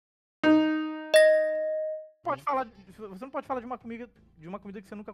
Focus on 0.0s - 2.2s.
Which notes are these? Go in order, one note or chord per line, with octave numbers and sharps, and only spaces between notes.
D#4
D#5 A#6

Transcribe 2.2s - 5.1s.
pode falar, você não pode falar de uma comida, de uma comida que você nunca